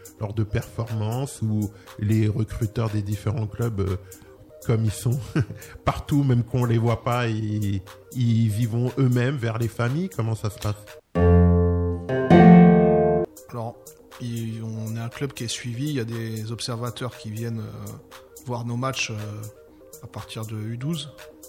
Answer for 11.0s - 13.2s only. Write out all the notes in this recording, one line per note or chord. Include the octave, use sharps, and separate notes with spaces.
F2
C3
D#2 F3 A3 D#5 F#5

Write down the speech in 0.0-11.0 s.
lors de performances ou les recruteurs des différents clubs comme ils sont partout, même qu'on les voit pas, ils, ils vivent eux-mêmes vers les familles. Comment ça se passe?